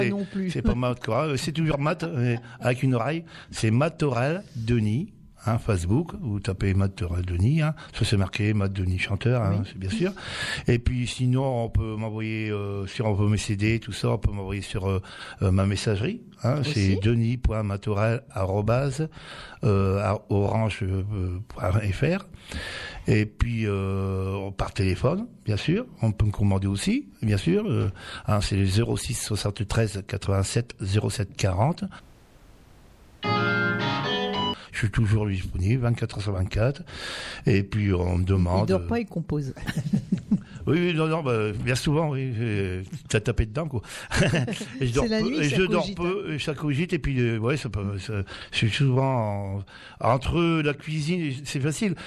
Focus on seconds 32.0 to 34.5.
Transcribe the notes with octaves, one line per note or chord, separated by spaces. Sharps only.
G2 A#2 G#3 G#4
F3
C#3 D#4
G3 G#3 B3 A6
G1 G#4 B5